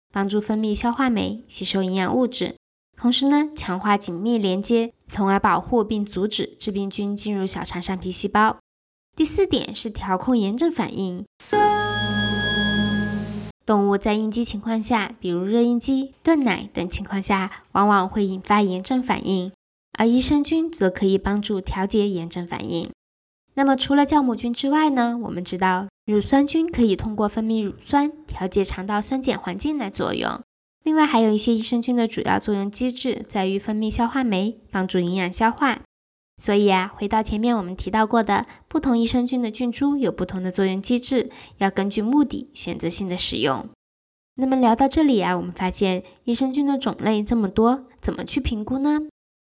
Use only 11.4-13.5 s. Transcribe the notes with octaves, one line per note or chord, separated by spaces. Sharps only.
A1 G#3 G#4 G#6